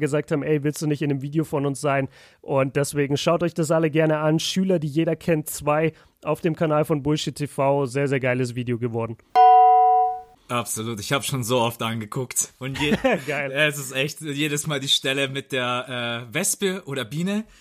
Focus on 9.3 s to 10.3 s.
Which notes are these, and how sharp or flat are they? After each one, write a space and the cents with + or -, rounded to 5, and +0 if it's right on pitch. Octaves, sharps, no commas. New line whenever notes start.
A4 +40 F#5 +0 B5 +0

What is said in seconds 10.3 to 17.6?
Absolut. Ich habe schon so oft angeguckt. Und je, Geil. es ist echt jedes Mal die Stelle mit der äh, Wespe oder Biene.